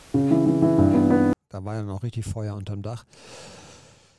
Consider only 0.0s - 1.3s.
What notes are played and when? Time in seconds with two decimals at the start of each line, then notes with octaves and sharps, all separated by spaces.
0.14 C#3
0.31 E3
0.46 E3
0.62 E3
0.78 G2
0.94 B3
1.10 B3